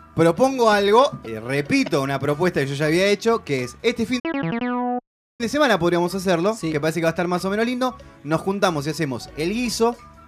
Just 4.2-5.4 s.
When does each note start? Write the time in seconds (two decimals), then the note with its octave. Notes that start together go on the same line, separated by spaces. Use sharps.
4.25 E4
4.34 C#4
4.43 E3
4.52 A#3
4.61 B3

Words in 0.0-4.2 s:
Propongo algo, eh, repito, una propuesta que yo ya había hecho, que es, este fin